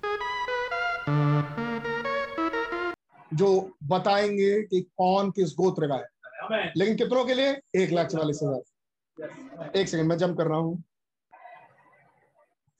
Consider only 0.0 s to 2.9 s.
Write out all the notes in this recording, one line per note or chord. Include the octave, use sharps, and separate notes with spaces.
G#4
B5
B4
F5
D3
A#3
A#4
C#5
E4
A#4
F4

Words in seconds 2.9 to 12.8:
जो बताएँगे कि कौन किस गोत्र का है। हमें लेकिन कितनों के लिए? एक लाख चवालीस हज़ार। एक सेकंड मैं जम कर रहा हूँ।